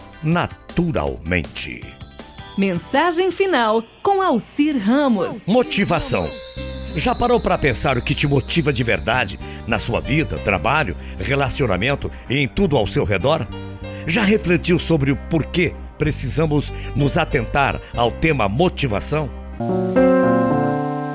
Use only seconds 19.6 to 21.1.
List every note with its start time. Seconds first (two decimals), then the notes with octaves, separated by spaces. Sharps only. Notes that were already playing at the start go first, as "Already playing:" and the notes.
Already playing: A#2
19.69 F#3
19.96 F#3 C4 C5
20.23 A#2
20.50 D3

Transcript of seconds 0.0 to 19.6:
naturalmente. Mensagem final com Alcir Ramos. Motivação. Já parou para pensar o que te motiva de verdade na sua vida, trabalho, relacionamento e em tudo ao seu redor? Já refletiu sobre o porquê precisamos nos atentar ao tema motivação?